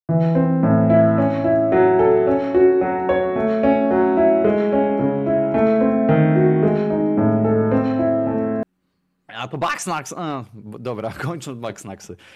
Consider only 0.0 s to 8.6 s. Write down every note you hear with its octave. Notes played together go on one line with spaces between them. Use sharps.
E3
C4
A2
E4
C#4
E4
F#3
A4
C#4
F#4
F#3
C#5
A3
C#4
F#3
E4
G#3
C#4
C#3
E4
A3
C4
D#3
F#4
G#3
D#4
A2
A4
C4
E4
A3